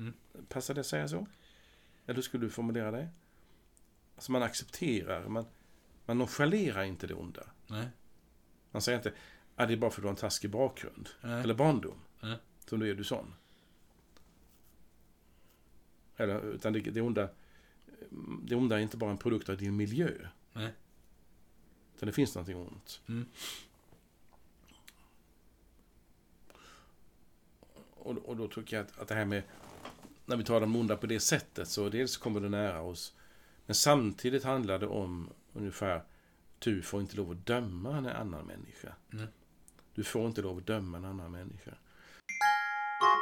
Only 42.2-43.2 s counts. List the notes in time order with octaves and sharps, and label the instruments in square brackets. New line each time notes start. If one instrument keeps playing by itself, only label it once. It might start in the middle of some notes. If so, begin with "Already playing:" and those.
[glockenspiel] C7 D7
[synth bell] G#5 G#6 [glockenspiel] F6 A#6 G7
[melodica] F4 F#4 G#4 [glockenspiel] C#6 A#6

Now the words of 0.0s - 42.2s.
Mm. Passar det att säga så? Eller hur skulle du formulera det? Alltså man accepterar, man, man nonchalerar inte det onda. Nej. Man säger inte, ah, det är bara för att du har en taskig bakgrund. Nej. Eller barndom. Nej. Som du är du sån. Eller, utan det, det, onda, det onda är inte bara en produkt av din miljö. Nej. Utan det finns någonting ont. Mm. Och, och då tycker jag att, att det här med när vi talar om onda på det sättet så dels kommer det nära oss. Men samtidigt handlar det om ungefär du får inte lov att döma en annan människa. Mm. Du får inte lov att döma en annan människa.